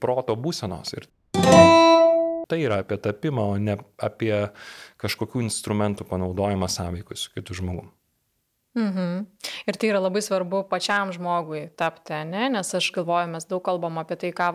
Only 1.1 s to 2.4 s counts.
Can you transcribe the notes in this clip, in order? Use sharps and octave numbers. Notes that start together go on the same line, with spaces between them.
G4
C4
E4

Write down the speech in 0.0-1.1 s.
proto būsenos. Ir